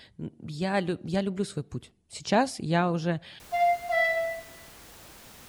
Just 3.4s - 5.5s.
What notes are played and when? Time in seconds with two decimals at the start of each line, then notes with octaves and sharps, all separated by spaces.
3.52 F5
3.88 F5
3.92 E5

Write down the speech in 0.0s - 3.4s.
Я, я люблю свой путь. Сейчас я уже,